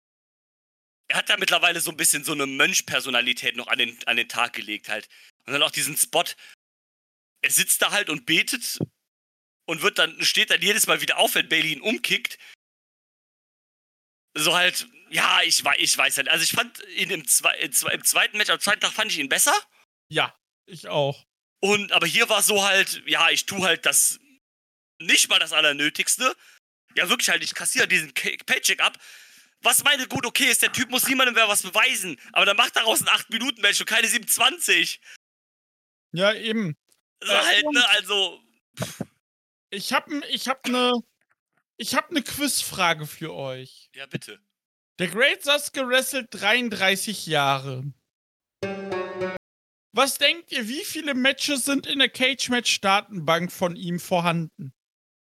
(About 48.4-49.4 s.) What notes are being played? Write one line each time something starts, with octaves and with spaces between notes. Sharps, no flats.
G3
F#3
F#3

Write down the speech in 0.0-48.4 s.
Er hat da mittlerweile so ein bisschen so eine Mönchpersonalität noch an den, an den Tag gelegt halt. Und dann auch diesen Spot. Er sitzt da halt und betet und wird dann, steht dann jedes Mal wieder auf, wenn Bailey ihn umkickt. So halt, ja, ich, wei- ich weiß halt. Also ich fand ihn im, zwei, im zwei- im zweiten Match, am zweiten Tag fand ich ihn besser. ja, ich auch. Und aber hier war so halt, ja, ich tu halt das nicht mal das Allernötigste. Ja, wirklich halt, ich kassiere diesen K- Paycheck ab. Was meine gut, okay ist, der Typ muss niemandem mehr was beweisen. Aber dann macht daraus ein 8-Minuten-Match und keine 27. Ja, eben. So Äh, halt, ne, also. Ich hab, ich hab ne, ich hab ne Quizfrage für euch. Ja, bitte. Der Great Sasuke wrestelt 33 Jahre.